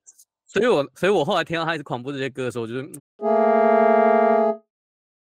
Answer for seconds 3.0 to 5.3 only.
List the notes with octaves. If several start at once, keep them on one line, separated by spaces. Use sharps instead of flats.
A3 A#3 G#4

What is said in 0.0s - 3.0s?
所以我所以我后来听到他一直狂播这些歌的时候，就